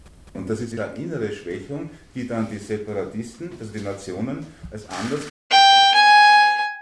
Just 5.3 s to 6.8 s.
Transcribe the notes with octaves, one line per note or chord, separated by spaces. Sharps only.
G5
G#5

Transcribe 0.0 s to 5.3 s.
Und das ist eine innere Schwächung, die dann die Separatisten, also die Nationen, als Anlass